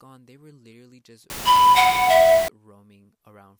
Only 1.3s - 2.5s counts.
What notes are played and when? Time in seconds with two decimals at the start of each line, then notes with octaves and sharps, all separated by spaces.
1.46 B5
1.76 F#5
2.09 E5